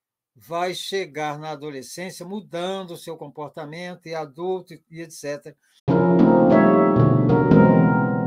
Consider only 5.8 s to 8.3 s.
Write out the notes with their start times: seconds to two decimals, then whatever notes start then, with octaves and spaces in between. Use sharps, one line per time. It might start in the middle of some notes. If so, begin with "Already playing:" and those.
5.88 C#3 F3 C#4 E4 A#4
6.19 A3 A#3 C4 D#4
6.50 G3 D#4 C#5 E5
6.96 B2 D3
7.29 C#3 F#3 A#4
7.51 E3 G#3 B3 C4 A#4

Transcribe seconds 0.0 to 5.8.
vai chegar na adolescência mudando o seu comportamento e adulto e etc,